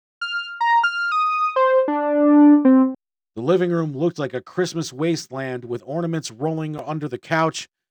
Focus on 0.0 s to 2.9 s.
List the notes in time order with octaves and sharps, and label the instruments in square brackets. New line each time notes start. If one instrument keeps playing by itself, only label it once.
[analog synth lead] F6
A#5
F6
D#6
C5
D4
C4